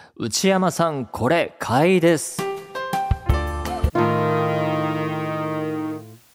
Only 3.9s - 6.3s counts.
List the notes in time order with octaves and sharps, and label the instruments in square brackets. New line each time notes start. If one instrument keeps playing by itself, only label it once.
[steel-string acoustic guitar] A2 F4 [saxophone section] D#3